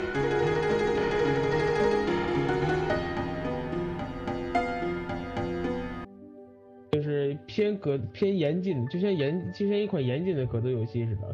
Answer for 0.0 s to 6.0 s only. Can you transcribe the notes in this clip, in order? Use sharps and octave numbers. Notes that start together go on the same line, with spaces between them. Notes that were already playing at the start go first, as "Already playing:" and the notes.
Already playing: F1 G#3 F4 F#4
C#3 G#4
A#4
G#4
A#4
D#2 G#4
A#4
G#4
G#3 A#4
G#4
A#4
F1 G#4
A#4
G#4
A#4
C#3 G#4
A#4
G#4
D#2 A#4
G#4
A#4
G#4
G#3 A#4
G#4
F1 F4
F4
C#3
F#4
D#2
F#4
F2 D#5
F2
B3
F3
F2
F2
B3 F5
F3
F2
F2
B3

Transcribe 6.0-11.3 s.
就是偏格偏严谨，就像严就像一款严谨的格斗游戏似的。